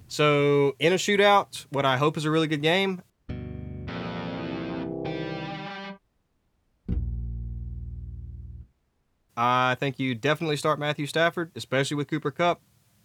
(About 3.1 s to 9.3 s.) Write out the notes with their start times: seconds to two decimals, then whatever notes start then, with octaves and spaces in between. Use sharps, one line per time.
3.29 D2 G2 B2
3.88 C2 F2 A#2 E3
5.05 D#3 G3 G5
6.89 A#1 D#2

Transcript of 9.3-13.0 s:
I think you definitely start Matthew Stafford, especially with Cooper Kupp.